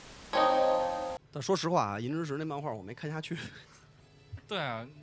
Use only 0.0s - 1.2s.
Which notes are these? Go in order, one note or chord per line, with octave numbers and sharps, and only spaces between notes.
F3 C4 D#4 C#5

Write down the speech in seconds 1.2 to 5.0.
但说实话啊，银之石那漫画我没看下去。对啊，